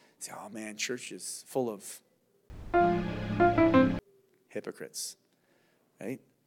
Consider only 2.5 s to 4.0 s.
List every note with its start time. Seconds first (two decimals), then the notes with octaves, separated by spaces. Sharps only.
2.73 A2 F3 G#3 D4 F4 G#4
3.40 F4
3.58 E4
3.74 C4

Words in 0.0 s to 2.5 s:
Say, oh man, church is full of